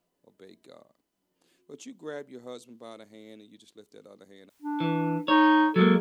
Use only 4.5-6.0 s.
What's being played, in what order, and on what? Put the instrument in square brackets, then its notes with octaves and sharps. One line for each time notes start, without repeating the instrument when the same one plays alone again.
[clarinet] D4
[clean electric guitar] E3
[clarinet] D#4 [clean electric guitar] C#5
[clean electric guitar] F#3 G#3 A#3 [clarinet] A4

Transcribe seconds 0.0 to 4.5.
obey God. But you grab your husband by the hand and you just lift that other hand